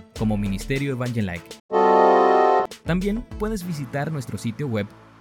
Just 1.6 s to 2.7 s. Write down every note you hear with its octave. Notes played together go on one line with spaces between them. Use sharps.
G3 C4 F4 F#4 A4 D#5